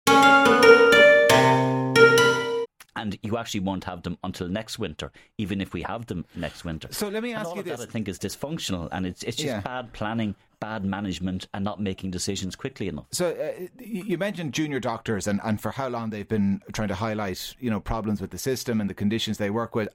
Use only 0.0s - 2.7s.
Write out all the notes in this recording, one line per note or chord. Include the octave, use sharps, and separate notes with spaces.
C#4
F5
B3
A#4
D5
C3
A#4
B5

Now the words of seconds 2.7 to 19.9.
and you actually won't have them until next winter, even if we have them next winter. So let me ask you this: that I think is dysfunctional, and it's it's just yeah. bad planning, bad management and not making decisions quickly enough. So uh, you mentioned junior doctors and, and for how long they've been trying to highlight you know problems with the system and the conditions they work with.